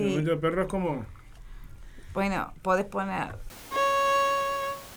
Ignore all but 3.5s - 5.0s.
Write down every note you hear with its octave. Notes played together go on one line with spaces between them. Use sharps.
C#5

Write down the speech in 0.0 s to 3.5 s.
aliento de perro es como. Bueno, podés poner.